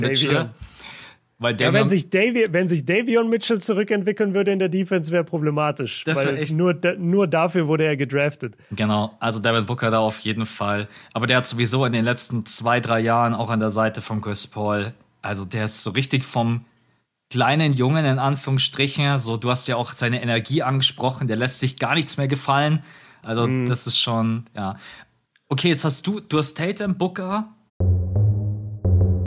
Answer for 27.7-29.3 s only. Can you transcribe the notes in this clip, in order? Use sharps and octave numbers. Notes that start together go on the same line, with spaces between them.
F#2
G#2
F#2
F#2